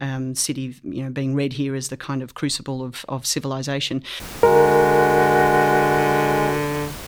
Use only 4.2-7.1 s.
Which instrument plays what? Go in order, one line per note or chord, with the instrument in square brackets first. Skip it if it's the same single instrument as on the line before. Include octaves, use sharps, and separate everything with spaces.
[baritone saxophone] D3 [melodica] G#3 [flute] F#4 [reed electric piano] A#4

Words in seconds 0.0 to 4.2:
Um, city, you know, being read here as the kind of crucible of, of civilization.